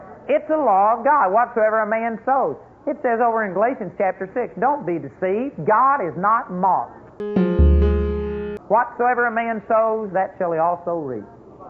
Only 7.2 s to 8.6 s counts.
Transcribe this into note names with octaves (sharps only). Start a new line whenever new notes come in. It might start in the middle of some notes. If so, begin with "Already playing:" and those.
Already playing: G#3
F3 F#3
D2
G#3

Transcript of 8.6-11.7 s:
Whatsoever a man sows, that shall he also reap.